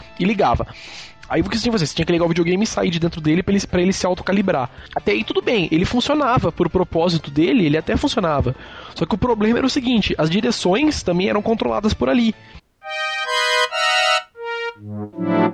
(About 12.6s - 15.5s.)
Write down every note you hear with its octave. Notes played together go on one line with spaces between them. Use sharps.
D#5 G5
B4 D#5 B5 C6 G6 G#6
D#5 E5 F#5 A#5 E6 F6
A#4
G#2
A2 F3 F#3 D4 E4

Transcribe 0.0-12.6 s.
e ligava. Aí o que você tinha que fazer? Você tinha que ligar o videogame e sair de dentro dele pra ele, pra ele se autocalibrar. Até aí tudo bem, ele funcionava, por propósito dele, ele até funcionava. Só que o problema era o seguinte, as direções também eram controladas por ali.